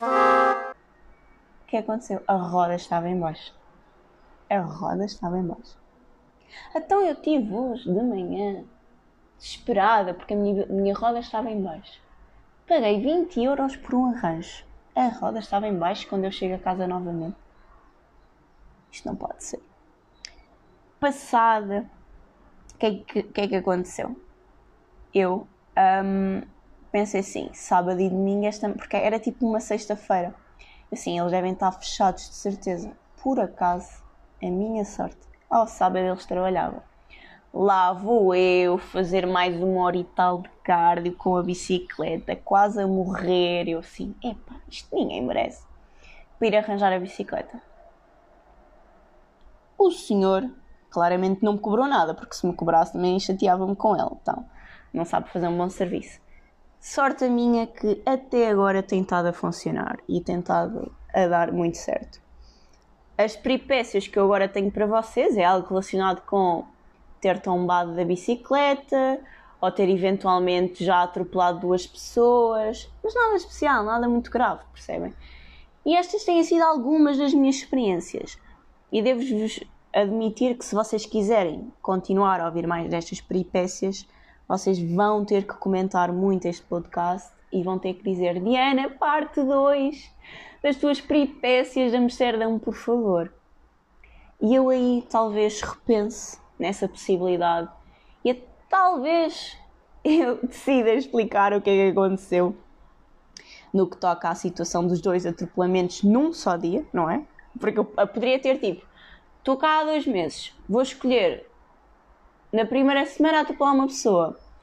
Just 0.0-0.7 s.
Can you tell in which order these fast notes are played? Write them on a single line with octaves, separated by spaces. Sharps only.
A#3 C4 G4 G#4